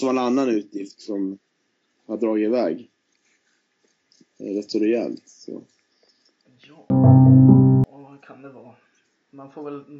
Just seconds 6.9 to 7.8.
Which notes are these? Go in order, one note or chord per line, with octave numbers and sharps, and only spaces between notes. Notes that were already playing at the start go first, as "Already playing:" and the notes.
Already playing: C3 G3 C4
C3
C3
G3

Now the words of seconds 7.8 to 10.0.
vad kan det vara? Man får väl